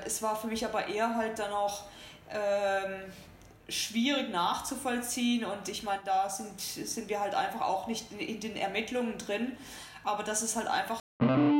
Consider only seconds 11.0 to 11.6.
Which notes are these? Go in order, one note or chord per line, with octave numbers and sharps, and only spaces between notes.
C3 A#3
C4
D4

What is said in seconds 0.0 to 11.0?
es war für mich aber eher halt dann auch ähm, schwierig nachzuvollziehen. Und ich meine, da sind, sind wir halt einfach auch nicht in, in den Ermittlungen drin. Aber dass es halt einfach